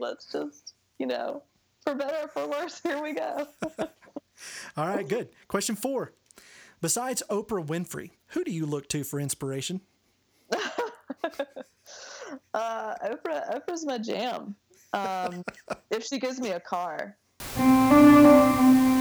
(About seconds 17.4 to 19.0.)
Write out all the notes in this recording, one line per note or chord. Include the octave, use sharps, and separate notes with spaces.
C4
D4
C4
C4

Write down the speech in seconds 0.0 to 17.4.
Let's just, you know, for better or for worse, here we go. All right, good. Question four. Besides Oprah Winfrey, who do you look to for inspiration? Uh, Oprah, Oprah's my jam. Um, if she gives me a car,